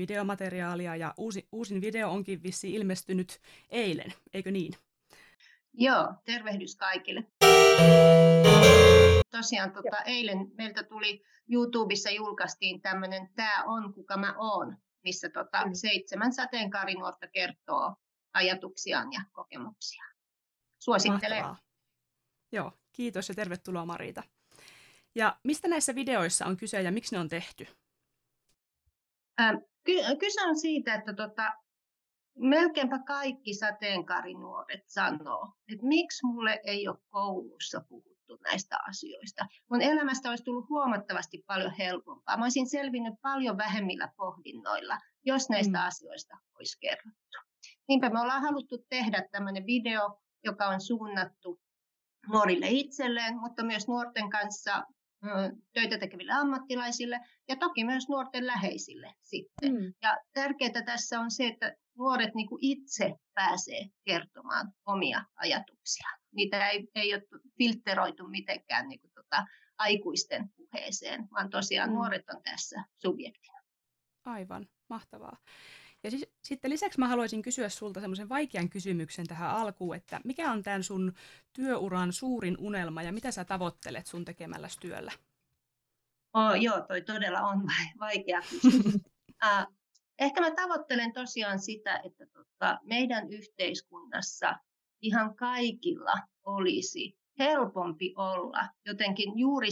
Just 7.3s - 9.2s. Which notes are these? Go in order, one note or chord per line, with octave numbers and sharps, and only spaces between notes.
G4 A#4 E5 F#5
E3
D3 D#3 G#3
F2 A#2 C5 C#5